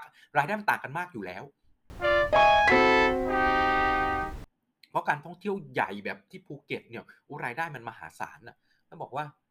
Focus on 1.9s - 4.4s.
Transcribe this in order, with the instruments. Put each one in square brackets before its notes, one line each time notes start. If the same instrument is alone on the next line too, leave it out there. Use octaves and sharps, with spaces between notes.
[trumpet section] F4 D5
[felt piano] D#5 E5 C#6 [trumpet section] G#5
[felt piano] C4 F#4 B6 [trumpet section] E4 A4
[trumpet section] D#4 G4